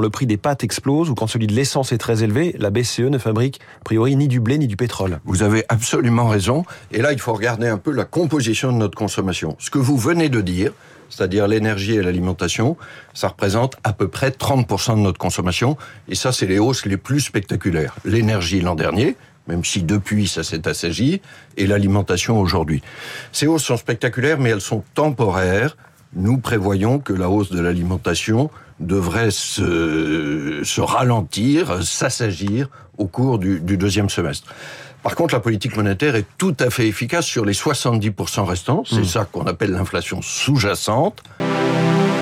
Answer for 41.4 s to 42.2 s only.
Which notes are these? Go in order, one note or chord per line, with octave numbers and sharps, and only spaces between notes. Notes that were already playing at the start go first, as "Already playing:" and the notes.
Already playing: C3 E3 G3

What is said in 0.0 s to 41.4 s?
le prix des pâtes explose ou quand celui de l'essence est très élevé La BCE ne fabrique a priori ni du blé ni du pétrole? Vous avez absolument raison. Et là, il faut regarder un peu la composition de notre consommation. Ce que vous venez de dire, c'est-à-dire l'énergie et l'alimentation, ça représente à peu près 30% de notre consommation. Et ça, c'est les hausses les plus spectaculaires. L'énergie l'an dernier, même si depuis ça s'est assagi, et l'alimentation aujourd'hui. Ces hausses sont spectaculaires, mais elles sont temporaires. Nous prévoyons que la hausse de l'alimentation devrait se, se ralentir, s'assagir au cours du, du deuxième semestre. Par contre, la politique monétaire est tout à fait efficace sur les 70% restants. C'est mmh. ça qu'on appelle l'inflation sous-jacente,